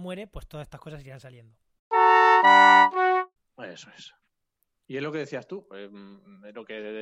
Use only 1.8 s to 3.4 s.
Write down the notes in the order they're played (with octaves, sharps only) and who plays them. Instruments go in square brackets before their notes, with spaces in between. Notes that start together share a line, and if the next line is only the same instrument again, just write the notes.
[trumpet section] F#4 A4 A#5
G3 D4 F#5 A#5 B5
F#4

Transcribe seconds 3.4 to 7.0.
Eso es. Y es lo que decías tú. eh, lo que